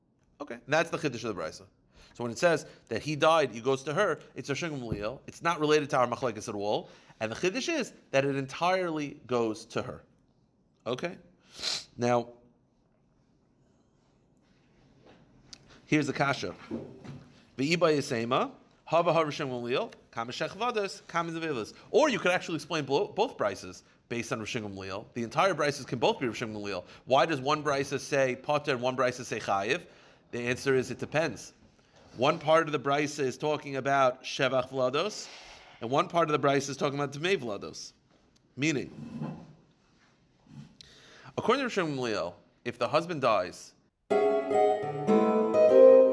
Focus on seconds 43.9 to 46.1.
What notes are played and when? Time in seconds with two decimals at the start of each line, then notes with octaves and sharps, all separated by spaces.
44.10 C#4 G#4 E5 F#5
44.50 G#4 D#5 F#5
44.82 D3
45.07 G#3 A3 B3 E4 A4
45.54 B4 D#5
45.69 C4 G4 A#4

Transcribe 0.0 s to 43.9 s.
Okay, and that's the chiddush of the brisa. So when it says that he died, he goes to her, it's Rishon Gamliel. It's not related to our machlekes at all, and the chiddush is that it entirely goes to her. Okay, now here's the kasha. V'iba yisema, hava harishim Gamliel, kameshech vadas, kamez Or you could actually explain both, brises based on Rishon Gamliel. The entire brises can both be Rishon Gamliel. Why does one brisa say potter and one brisa say chayiv? The answer is it depends. One part of the brisa is talking about shevach vlados, and one part of the brisa is talking about dmei vlados. Meaning, according to Rishon Gamliel, if the husband dies